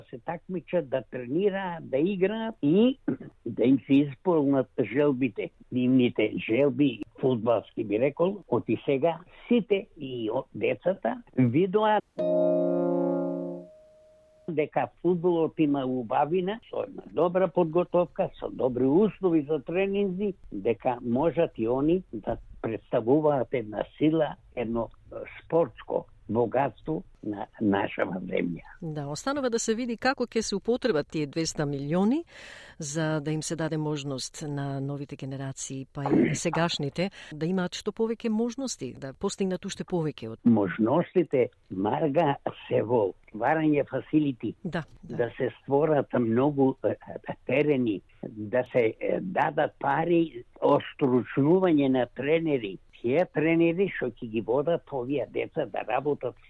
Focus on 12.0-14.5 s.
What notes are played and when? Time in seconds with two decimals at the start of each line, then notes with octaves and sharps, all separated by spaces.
12.19 F3 C#4 D#5